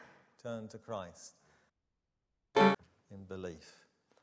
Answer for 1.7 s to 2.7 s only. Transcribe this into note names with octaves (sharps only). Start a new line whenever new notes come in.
C#3 G3 A4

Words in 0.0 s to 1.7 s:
turn to Christ